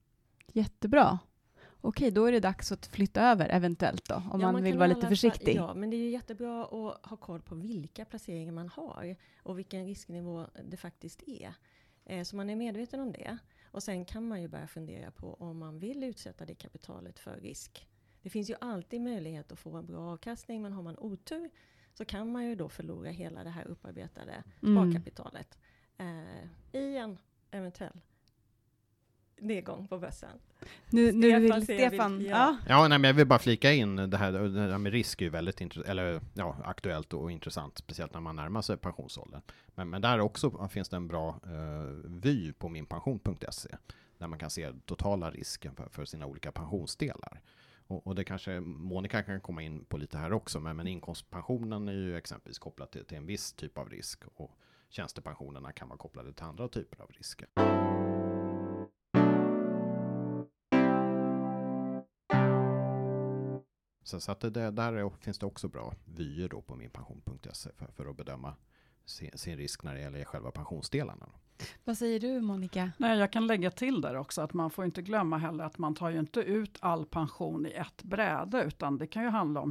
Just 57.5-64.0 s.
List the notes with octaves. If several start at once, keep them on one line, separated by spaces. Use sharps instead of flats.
G2 F#3 C4 E4 A4
B2 F#3 A3 D4
C3 G3 C4 E4 G4
C3 G3 D4 G4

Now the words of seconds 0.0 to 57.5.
Jättebra. Okej, då är det dags att flytta över eventuellt då, om ja, man, man vill vara lite försiktig. Ja, men det är ju jättebra att ha koll på vilka placeringar man har och vilken risknivå det faktiskt är. Eh, så man är medveten om det. Och sen kan man ju börja fundera på om man vill utsätta det kapitalet för risk. Det finns ju alltid möjlighet att få en bra avkastning, men har man otur så kan man ju då förlora hela det här upparbetade mm. sparkapitalet eh, i en eventuell nedgång på börsen. Nu, nu vill Stefan... Vill, ja, ja nej, men jag vill bara flika in det här, det här med risk är ju väldigt eller, ja, aktuellt och intressant, speciellt när man närmar sig pensionsåldern. Men, men där också finns det en bra uh, vy på minpension.se, där man kan se totala risken för, för sina olika pensionsdelar. Och, och, det kanske Monica kan komma in på lite här också, men, men inkomstpensionen är ju exempelvis kopplad till, till en viss typ av risk och tjänstepensionerna kan vara kopplade till andra typer av risker.